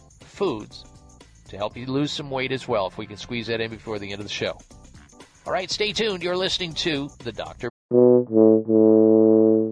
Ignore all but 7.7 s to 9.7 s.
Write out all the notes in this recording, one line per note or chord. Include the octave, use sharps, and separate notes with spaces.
B2
A2
A2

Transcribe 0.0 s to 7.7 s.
foods to help you lose some weight as well, if we can squeeze that in before the end of the show. All right, stay tuned. You're listening to The Dr.